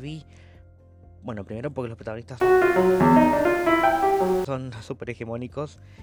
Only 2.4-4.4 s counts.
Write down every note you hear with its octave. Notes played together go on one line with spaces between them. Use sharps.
F#4
F4
F#3
E2
D#4
D4
F4
E4
G5
G4
F#3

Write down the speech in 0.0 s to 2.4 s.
vi? Bueno, primero porque los protagonistas